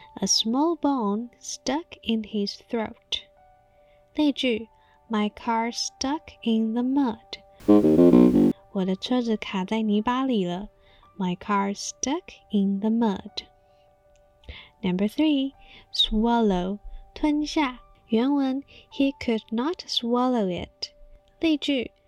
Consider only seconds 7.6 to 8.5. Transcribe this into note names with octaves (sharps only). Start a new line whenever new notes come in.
G#2
D#2
F2
B1
G1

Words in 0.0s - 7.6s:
A small bone stuck in his throat。例句：My car stuck in the mud。